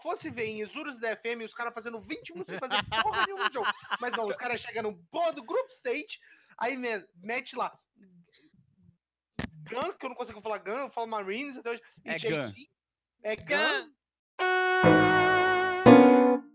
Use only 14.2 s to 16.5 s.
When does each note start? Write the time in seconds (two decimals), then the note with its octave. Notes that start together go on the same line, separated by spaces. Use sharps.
14.39 F#4
14.83 A1 G#2 B4
15.86 A#3 B3 C#4 D4 F4